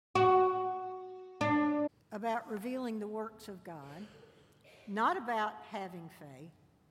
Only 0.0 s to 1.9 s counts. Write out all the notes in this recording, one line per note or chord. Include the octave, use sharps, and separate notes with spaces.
F#4
D4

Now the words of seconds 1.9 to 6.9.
about revealing the works of God, not about having faith,